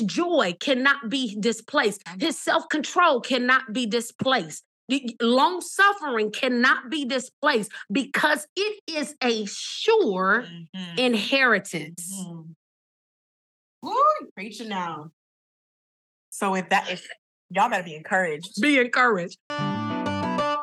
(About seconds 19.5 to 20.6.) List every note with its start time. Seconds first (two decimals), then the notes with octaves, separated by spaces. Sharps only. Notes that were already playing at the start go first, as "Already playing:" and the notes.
Already playing: D4
19.58 D3 G3
19.74 A2
19.90 F#3 B3 E4
20.06 G2 D4
20.22 F#3 B3 E4
20.38 D4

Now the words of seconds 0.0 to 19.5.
joy cannot be displaced. His self-control cannot be displaced. Long suffering cannot be displaced because it is a sure Mhm. inheritance. Mhm. Woo, you preaching now. So if that if y'all better be encouraged. Be encouraged.